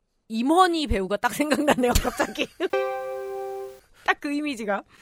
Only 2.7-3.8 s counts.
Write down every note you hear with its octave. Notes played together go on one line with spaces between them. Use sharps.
G4 C5 G5